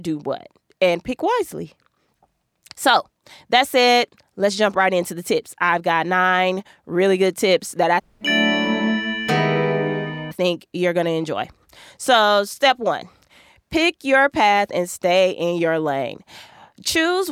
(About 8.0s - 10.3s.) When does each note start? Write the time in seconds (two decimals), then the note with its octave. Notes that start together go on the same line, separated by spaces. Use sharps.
8.25 F#3 A3 D4 E4 A6 D7 F#7
9.28 D#3 E3 G3 G#3 B3 E4 A#4
9.75 D#4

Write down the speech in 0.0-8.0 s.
to do what and pick wisely. So that's it. Let's jump right into the tips. I've got nine really good tips that I